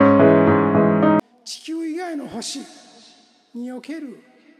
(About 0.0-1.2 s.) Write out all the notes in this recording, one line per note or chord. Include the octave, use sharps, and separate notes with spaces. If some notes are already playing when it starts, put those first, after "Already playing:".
Already playing: G#2 C#4
E3 G#3
G#2
E3 G#3
D#4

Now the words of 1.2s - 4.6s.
地球以外の星における